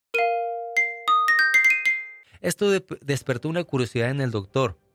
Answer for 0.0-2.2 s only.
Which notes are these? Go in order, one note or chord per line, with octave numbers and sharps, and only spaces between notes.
A#4 F5 D#7
C7
D#6
A#6
G6
C7
C7
D#7
C7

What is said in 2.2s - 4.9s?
esto despertó una curiosidad en el doctor